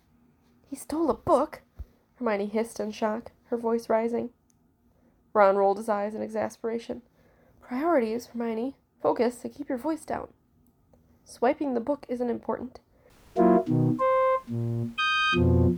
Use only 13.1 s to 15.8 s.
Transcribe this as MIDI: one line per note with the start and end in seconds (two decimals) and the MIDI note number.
13.38 13.56 54
13.38 13.56 58
13.38 13.56 64
13.38 13.56 65
13.69 13.90 47
13.69 13.90 51
14.00 14.35 72
14.50 14.83 46
14.98 15.33 87
14.98 15.33 91
15.35 15.67 41
15.35 15.67 47
15.35 15.67 53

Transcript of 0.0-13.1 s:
He stole a book? Hermione hissed in shock, her voice rising. Ron rolled his eyes in exasperation. Priorities, Hermione. Focus and keep your voice down. Swiping the book isn't important.